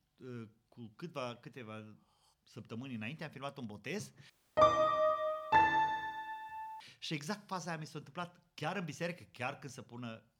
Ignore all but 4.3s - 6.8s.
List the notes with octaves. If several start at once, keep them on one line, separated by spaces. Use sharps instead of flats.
D#5 D6
A5 A6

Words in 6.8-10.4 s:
și exact faza aia mi s-a întâmplat chiar în biserică, chiar când se pună